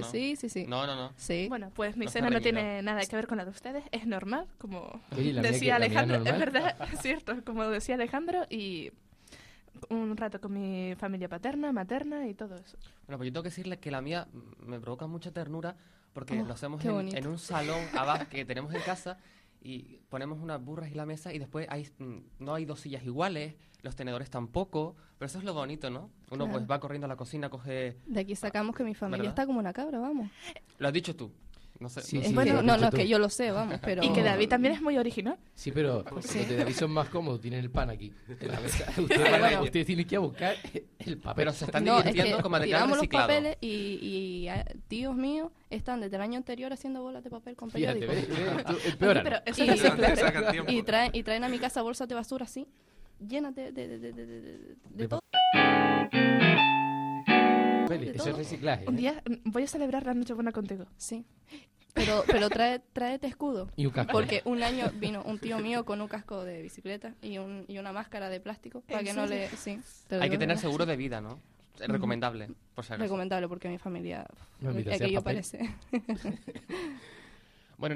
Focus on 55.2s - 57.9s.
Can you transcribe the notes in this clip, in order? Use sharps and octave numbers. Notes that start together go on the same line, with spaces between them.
F#5
G#2 D3 G#3 B3 C#4 G4
C3 A#3 C4
E3 F#3 G#3 A#3 E4 F4
C#3 D#5 A5
G#3 A#3 B3 D4 F#4